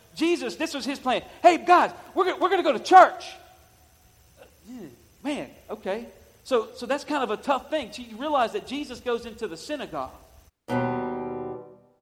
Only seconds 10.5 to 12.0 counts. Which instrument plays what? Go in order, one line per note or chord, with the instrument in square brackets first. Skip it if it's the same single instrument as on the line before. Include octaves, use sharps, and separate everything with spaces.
[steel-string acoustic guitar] D#2 B2 G3 C4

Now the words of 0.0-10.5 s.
Jesus, this was his plan. Hey, guys, we're, we're going to go to church. Uh, man, okay. So, so that's kind of a tough thing. You realize that Jesus goes into the synagogue.